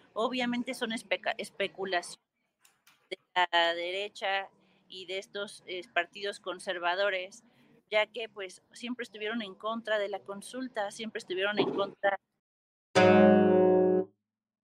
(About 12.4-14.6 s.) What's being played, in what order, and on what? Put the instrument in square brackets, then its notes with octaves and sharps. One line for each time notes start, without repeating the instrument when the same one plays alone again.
[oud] G#2 F#3 G#3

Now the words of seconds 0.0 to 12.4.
Obviamente son espe especulaciones de la derecha y de estos eh, partidos conservadores, ya que pues siempre estuvieron en contra de la consulta, siempre estuvieron en contra